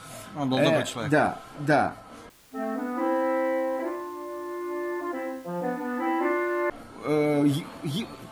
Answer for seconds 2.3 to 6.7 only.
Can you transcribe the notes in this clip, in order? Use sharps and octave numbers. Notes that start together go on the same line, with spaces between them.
A3 C4
B3 D4
C4 E4
E4
D4 F4
F4
C4 E4
F3
B3 D4
B3 D4
C4 E4
D4 F4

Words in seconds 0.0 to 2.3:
Он был Э, добрый человек. Да, да.